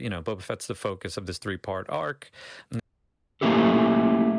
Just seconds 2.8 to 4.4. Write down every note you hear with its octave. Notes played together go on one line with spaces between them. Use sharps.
A3 A#3 C#4 E4 G4 A4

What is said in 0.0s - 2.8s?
you know, Boba Fett's the focus of this three part arc. And